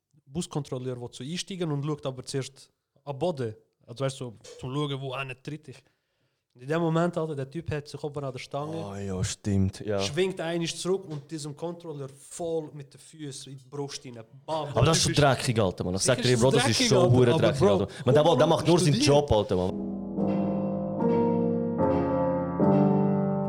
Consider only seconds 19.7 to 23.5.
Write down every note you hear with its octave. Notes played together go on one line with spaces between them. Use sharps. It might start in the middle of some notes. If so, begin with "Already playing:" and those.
Already playing: A1 G2 E3 G#3 B3
G#1 G2 D#3
G#2 F3 A#3
F2 C#3 F3
G2 D3 G3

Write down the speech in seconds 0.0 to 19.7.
der Buskontrolleur will so einsteigen und schaut aber zuerst am Boden. Also weißt du, so, zum schauen, wo einer tritt ist. Und in dem Moment, Alter, der Typ hat sich oben an der Stange, Oh ja, stimmt. Ja. schwingt einig zurück und diesem Controller voll mit den Füßen in die Brust rein. Bam, Aber das ist schon dreckig, Alter, Mann. Ich sag dir, Bro, das ist schon hure dreckig, Alter. Man, der, der macht nur seinen. Job, Alter, man.